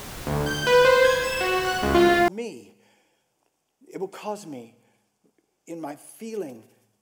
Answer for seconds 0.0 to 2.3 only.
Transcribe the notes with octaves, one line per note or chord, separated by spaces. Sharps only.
D2
G6
B4
C5
G#6
E7
F#4
F#6
C#2
F4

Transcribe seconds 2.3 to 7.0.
me, it will cause me in my feeling